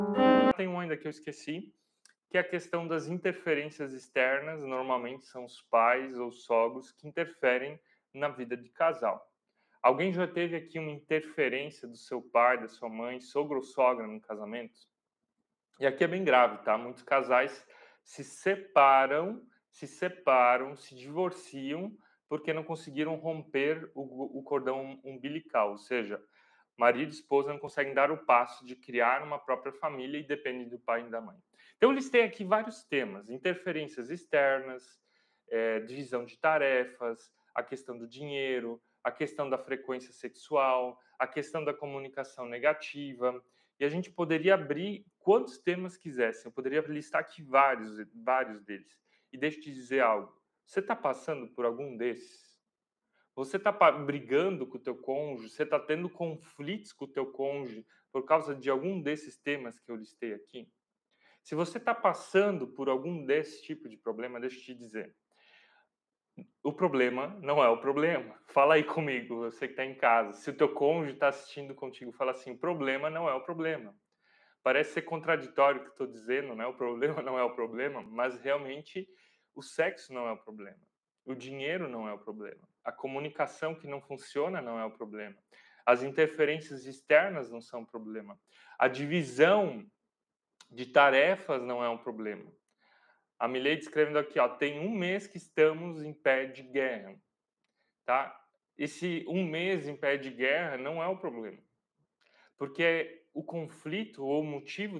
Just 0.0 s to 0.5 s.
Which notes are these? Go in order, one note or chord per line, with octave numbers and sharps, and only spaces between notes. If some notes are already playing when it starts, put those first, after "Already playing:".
Already playing: G3 G#3
C4 D4
D#4
A#3 D4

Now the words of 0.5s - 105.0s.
tem um ainda que eu esqueci, que é a questão das interferências externas. Normalmente são os pais ou sogros que interferem na vida de casal. Alguém já teve aqui uma interferência do seu pai, da sua mãe, sogro ou sogra no casamento? E aqui é bem grave, tá? Muitos casais se separam, se separam, se divorciam porque não conseguiram romper o, o cordão umbilical, ou seja, marido e esposa não conseguem dar o passo de criar uma própria família e dependem do pai e da mãe. Então, eu listei aqui vários temas: interferências externas, é, divisão de tarefas, a questão do dinheiro, a questão da frequência sexual, a questão da comunicação negativa. E a gente poderia abrir quantos temas quisessem. Eu poderia listar aqui vários, vários deles. E deixa eu te dizer algo. Você está passando por algum desses? Você está brigando com o teu cônjuge? Você está tendo conflitos com o teu cônjuge por causa de algum desses temas que eu listei aqui? Se você está passando por algum desse tipo de problema, deixa eu te dizer. O problema não é o problema. Fala aí comigo, você que está em casa. Se o teu cônjuge está assistindo contigo, fala assim: o problema não é o problema. Parece ser contraditório o que estou dizendo, né? O problema não é o problema, mas realmente o sexo não é o problema. O dinheiro não é o problema. A comunicação que não funciona não é o problema. As interferências externas não são o problema. A divisão de tarefas não é um problema. A Milei escrevendo aqui, ó, tem um mês que estamos em pé de guerra, tá? Esse um mês em pé de guerra não é o problema, porque o conflito ou o motivo